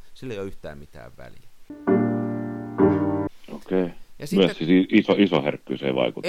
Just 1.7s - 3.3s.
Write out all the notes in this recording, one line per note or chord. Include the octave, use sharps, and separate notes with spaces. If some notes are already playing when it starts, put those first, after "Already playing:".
Already playing: D4
A#2 G3 D4
G2 D#3 G3 D4